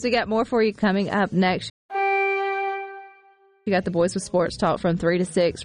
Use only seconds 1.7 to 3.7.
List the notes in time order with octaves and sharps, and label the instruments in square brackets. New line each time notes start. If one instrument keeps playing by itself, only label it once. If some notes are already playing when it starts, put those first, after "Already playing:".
[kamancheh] G4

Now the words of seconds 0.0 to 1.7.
We got more for you coming up next.